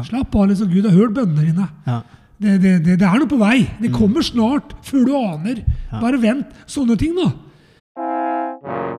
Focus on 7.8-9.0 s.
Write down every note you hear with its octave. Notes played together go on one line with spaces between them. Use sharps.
C4 E4 F5 G#5
A1 F#2 A#2 C#3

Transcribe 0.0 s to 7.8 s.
Slapp av, liksom. Gud har hørt bønnene dine. Ja. Det, det, det, det er noe på vei. Det kommer snart, før du aner. Ja. Bare vent. Sånne ting, da.